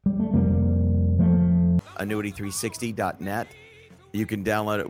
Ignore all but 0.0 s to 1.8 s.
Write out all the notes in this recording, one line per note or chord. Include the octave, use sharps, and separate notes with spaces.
G3
A3
F2 C3 G3 A#3
F3 A3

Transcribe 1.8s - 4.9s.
annuity360.net. You can download it.